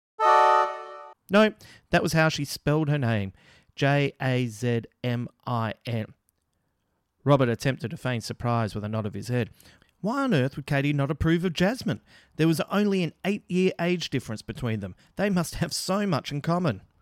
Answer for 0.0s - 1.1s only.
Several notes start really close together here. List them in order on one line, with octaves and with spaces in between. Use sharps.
A4 D#5 F#4 D5